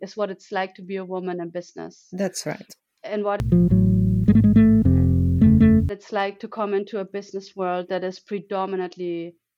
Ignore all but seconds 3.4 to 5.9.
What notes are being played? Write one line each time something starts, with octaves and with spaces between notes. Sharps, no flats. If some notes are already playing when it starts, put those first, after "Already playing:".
Already playing: B1 A2
F3
A1 A2 F#3
A1 G#2 G#3
A3
G#3
A3
F1 F2 C3
F#1 E2 C#3 A3
A3